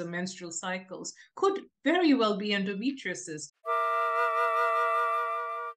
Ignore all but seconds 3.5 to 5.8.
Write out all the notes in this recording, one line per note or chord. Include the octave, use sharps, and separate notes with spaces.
A#4 E5 D6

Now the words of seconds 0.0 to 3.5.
or menstrual cycles could very well be endometriosis